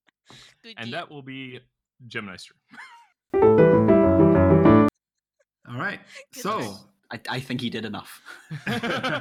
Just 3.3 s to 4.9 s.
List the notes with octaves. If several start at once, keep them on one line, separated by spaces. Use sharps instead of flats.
G4
A2 A4
E3 G3 B4
A2
G3 E4
F#2
E3 G3
F#2
E3 G3
A2 D4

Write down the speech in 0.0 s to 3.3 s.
And deed. that will be Geminister.